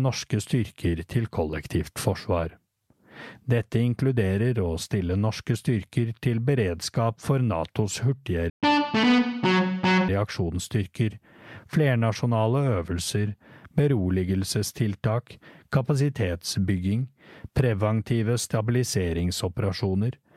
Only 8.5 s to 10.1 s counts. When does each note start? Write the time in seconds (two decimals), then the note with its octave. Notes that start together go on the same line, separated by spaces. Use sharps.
8.64 D4
8.95 A3
9.04 B3
9.44 F#3
9.84 F#3